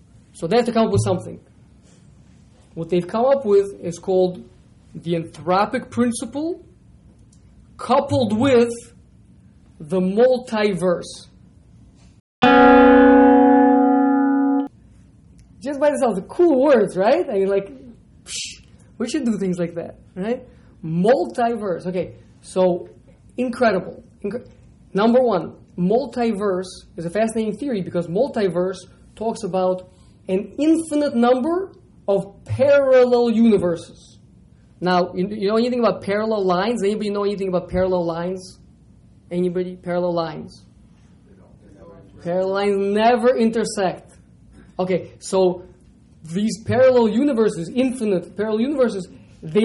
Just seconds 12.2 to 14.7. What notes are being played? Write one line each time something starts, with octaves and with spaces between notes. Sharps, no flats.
B3 C#4